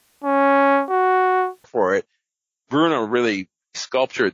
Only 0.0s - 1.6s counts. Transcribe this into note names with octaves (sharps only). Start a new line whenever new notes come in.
C#4
F#4